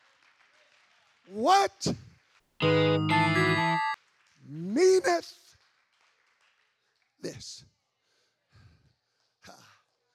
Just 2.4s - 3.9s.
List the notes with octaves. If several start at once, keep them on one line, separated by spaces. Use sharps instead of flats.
G#2 D#3 G#3 B4 D#6
E3 A5 A6 C7
F#4 D6 G#6 B6
A5